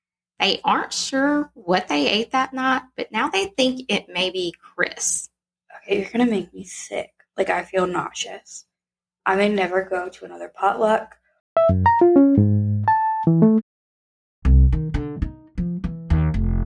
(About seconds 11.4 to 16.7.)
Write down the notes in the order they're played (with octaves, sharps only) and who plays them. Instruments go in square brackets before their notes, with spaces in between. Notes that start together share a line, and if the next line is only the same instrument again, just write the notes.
[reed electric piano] E5
F#2
A#5
F4
C#4
G#2
A5
E3
A3
[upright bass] C2
D#3
D3
D#4
F3
E3
D#2
F1